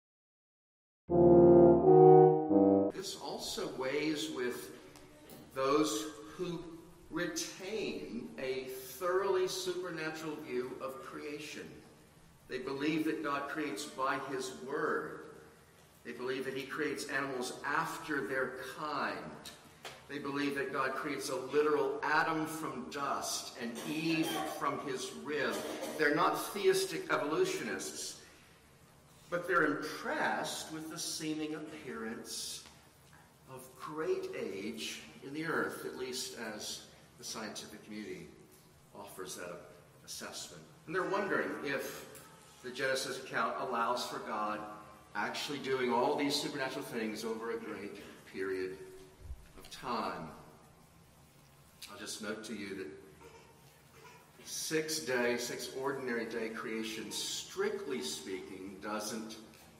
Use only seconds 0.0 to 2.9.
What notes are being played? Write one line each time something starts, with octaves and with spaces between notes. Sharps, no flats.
D#2 C#3 F3 E4 F4
D#3 F#4
G2 D#4